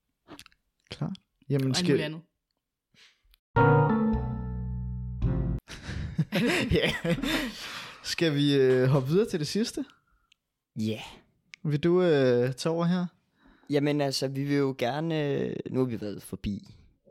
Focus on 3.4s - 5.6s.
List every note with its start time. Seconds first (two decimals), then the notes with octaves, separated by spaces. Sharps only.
3.56 A#2 D3 B3 C#4 A#4
3.90 A3 A4
4.13 B1
5.22 A1 C3 F3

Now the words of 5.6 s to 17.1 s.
ja. skal vi øh, hoppe videre til det sidste? Ja. Yeah. Vil du øh, tage over her? Jamen altså, vi vil jo gerne, øh, nu har vi været forbi